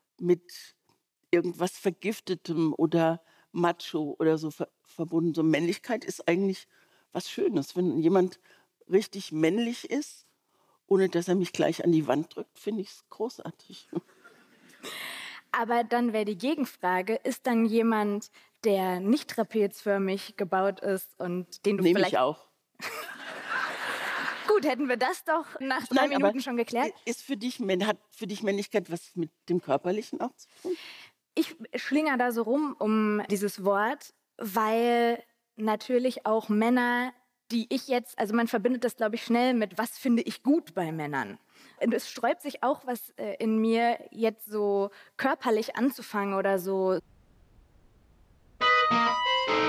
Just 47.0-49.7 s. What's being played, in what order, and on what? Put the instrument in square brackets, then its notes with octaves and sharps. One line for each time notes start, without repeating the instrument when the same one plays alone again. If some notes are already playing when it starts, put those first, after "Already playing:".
[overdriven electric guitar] B4 [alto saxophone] D#5
[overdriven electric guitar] A#3
B5
[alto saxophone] C5
[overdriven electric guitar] D#4 A4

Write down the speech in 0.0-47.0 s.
mit irgendwas Vergiftetem oder Macho oder so ver verbunden. So Männlichkeit ist eigentlich was Schönes. Wenn jemand richtig männlich ist, ohne dass er mich gleich an die Wand drückt, finde ich es großartig. Aber dann wäre die Gegenfrage, ist dann jemand, der nicht trapezförmig gebaut ist und den du Nehme vielleicht ich auch. Gut, hätten wir das doch nach drei Nein, Minuten schon geklärt. Ist für dich, hat für dich Männlichkeit was mit dem Körperlichen auch zu tun? Ich schlinger da so rum um dieses Wort, weil natürlich auch Männer, die ich jetzt, also man verbindet das, glaube ich, schnell mit, was finde ich gut bei Männern. Und es sträubt sich auch was äh, in mir, jetzt so körperlich anzufangen oder so,